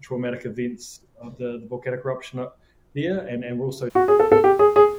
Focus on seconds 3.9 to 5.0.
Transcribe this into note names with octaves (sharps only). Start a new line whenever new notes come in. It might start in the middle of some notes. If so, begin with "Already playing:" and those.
F#4
G#4
A4
A4
G4
G#4
G#4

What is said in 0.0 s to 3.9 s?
traumatic events of the, the volcanic eruption up there, and, and we're also